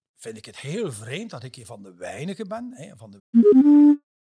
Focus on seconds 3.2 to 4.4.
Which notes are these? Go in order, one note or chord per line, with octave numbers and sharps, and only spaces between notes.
A#3
G#4
C4
D4